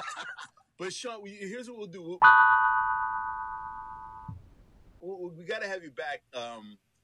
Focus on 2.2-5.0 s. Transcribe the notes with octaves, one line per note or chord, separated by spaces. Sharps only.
A5 B5 C#6 D#6 F#6 G6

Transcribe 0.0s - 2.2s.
but Shawn, we, here's what we'll do.